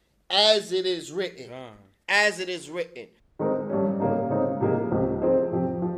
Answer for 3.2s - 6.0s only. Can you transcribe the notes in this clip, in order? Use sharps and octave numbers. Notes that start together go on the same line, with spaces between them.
D#3 G#3 C4 D#4 A#4
G2 G3 C#4
C#3 G3 A#3 D#4
C#3 G#3 C4 D#4
C3 F3 A#3 D#4 G#4
C#2 C3 F3 C4
F3 C4 D#4 G#4 C5
F2 C3 F3 C4 G4
F3